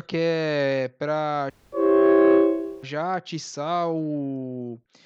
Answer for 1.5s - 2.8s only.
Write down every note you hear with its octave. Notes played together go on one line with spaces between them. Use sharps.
E4 G4 C5 C#5